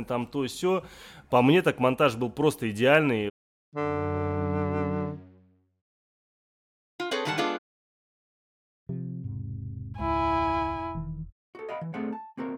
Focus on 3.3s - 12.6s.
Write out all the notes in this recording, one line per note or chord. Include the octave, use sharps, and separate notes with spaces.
F#2 D3
F4
C4 G#4 A4 B4 C#5
G#2 D#3 G3 D#4 F#5 A5
G#3 B3 D4 F4 G#4 A4
C3 F3
E1 G#2
C#2 E4 G#5
E1 D#3 E3
F#4 A4
D#5 F5 F#5 B5
E3
A3 C4 D4 G#4 A4 F#5
A5
A#3 C4 F#4 A#4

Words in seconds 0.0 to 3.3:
там то все. По мне так монтаж был просто идеальный.